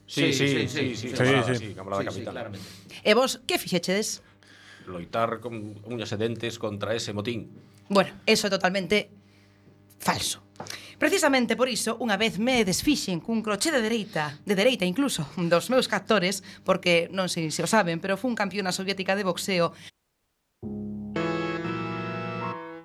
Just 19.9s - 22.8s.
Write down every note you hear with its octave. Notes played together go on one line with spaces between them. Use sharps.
C#2 G#2
E3 F4 G#4 A4 C#5 E5
A#2 F3 F#3 E4 E5
A#5 C6 C#6